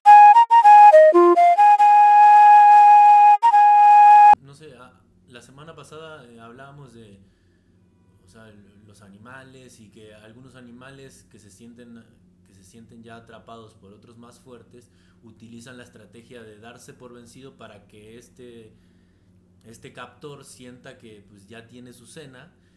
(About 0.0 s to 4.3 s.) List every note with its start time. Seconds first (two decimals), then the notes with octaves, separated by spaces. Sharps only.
0.06 G#5
0.35 A#5
0.50 A#5
0.64 G#5
0.92 D#5
1.14 F4
1.36 F5
1.57 G#5
1.79 G#5
3.43 A#5
3.52 G#5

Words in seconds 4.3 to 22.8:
No sé, la semana pasada eh, hablábamos de o sea, los animales y que algunos animales que se sienten que se sienten ya atrapados por otros más fuertes utilizan la estrategia de darse por vencido para que este este captor sienta que pues ya tiene su cena